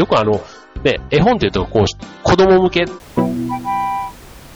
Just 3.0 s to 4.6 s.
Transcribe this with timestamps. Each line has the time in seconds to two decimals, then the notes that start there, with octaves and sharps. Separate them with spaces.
3.17 B2 F#3 B3 E4 G5 B5
3.49 G5 B5
3.64 G5 B5